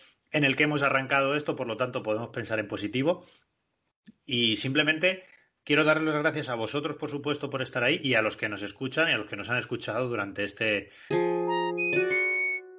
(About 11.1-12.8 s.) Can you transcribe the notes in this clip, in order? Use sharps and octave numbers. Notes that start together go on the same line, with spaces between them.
F3 G#4
A#5
D#7
F#4 D5
C6 C#7